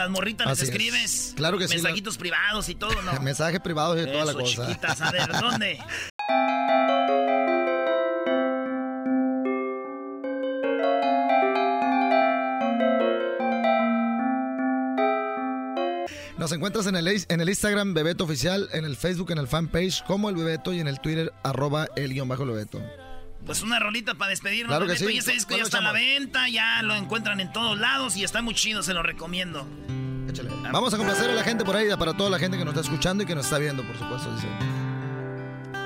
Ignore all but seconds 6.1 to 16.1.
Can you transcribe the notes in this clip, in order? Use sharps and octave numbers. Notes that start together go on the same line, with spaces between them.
G#5
C4 E5 G5
F5 G#5
C4 E5 G5
C#5 F5
G#4 C#5 F5
E5 G5
F4 E5 G5
C5 E5
E4 C5 E5
C4 C5 E5
C4
C4
G4
C#4
C#4 C5
C5
C#4 A#4 C#5
E5
C#5 F5
C4 F5 G#5
E5 G5
G4
F5 G#5
C4 G#5
G5
F5
E5 G5
C4
A#3 C#5 F5
C5 E5
F4 A#4 C#5
C5
A#3 G5
F5
E5 G5
A#3
C4
C4
G#4 E5 G5
C4
F4 C#5 F5